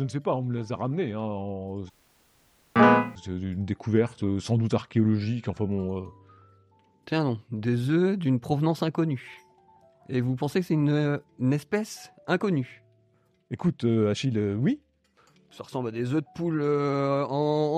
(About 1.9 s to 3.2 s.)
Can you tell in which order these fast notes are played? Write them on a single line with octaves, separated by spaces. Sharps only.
A#2 G#3 B3